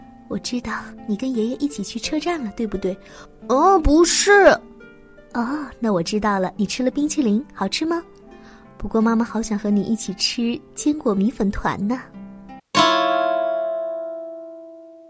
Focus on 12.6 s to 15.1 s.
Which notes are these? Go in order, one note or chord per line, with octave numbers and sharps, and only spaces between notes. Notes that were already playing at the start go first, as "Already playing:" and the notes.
E4 F4 C#5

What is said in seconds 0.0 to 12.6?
我知道你跟爷爷一起去车站了，对不对？哦，不是。哦，那我知道了。你吃了冰淇淋，好吃吗？不过妈妈好想和你一起吃坚果米粉团呢。